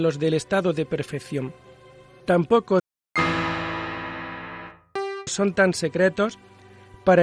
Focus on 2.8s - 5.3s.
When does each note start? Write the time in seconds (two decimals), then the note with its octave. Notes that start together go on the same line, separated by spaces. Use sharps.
3.16 A1 F2 E3 D#6 C7
4.95 G4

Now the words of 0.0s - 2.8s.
los del estado de perfección. Tampoco